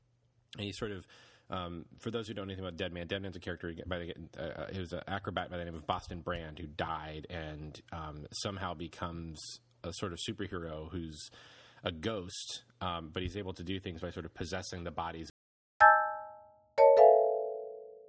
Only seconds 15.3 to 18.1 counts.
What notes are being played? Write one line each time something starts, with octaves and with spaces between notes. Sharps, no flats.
D#5 G#5 A5 E6 G6 A6
A#4 C#5 D#5 A5
A4 B4 E5 F5 G#5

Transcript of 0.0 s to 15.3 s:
And he sort of, um, for those who don't know anything about Deadman, Deadman's a character by the uh, he was an acrobat by the name of Boston Brand who died and um, somehow becomes a sort of superhero who's a ghost, um, but he's able to do things by sort of possessing the bodies